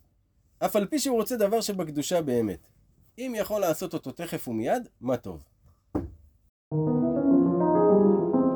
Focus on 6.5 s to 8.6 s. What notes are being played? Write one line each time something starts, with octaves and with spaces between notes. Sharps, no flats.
D#3
B3
E4
C#4
F3
F3
D#4
G#4
G3
F4
E3
C4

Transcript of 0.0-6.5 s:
אף על פי שהוא רוצה דבר שבקדושה באמת. אם יכול לעשות אותו תכף ומיד, מה טוב.